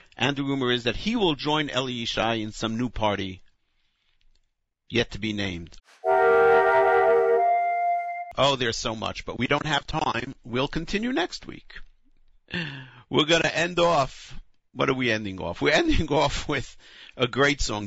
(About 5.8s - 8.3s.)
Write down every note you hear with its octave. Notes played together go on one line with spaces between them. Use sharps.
G4 A#4 E5 F#5
F5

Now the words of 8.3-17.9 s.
Oh, there's so much, but we don't have time. We'll continue next week. We're gonna end off. What are we ending off? We're ending off with a great song.